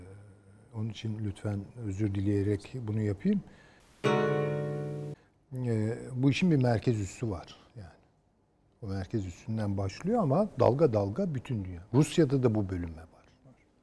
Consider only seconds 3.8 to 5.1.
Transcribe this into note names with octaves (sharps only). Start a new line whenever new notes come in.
G#2 D3 F#4 A#4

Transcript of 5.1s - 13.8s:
E, bu işin bir merkez üssü var yani. O merkez üssünden başlıyor ama dalga dalga bütün dünya. Rusya'da da bu bölünme var.